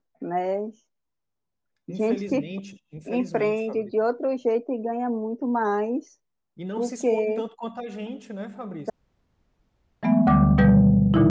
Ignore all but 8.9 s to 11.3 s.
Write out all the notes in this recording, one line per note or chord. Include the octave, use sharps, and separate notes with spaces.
E3 F#3 G#3 A3 B3 E5
D2 D3 F#3 G3 D6
B2 D#3 F3 G3 B4 G6
A#2 D3 E3 D#4 E4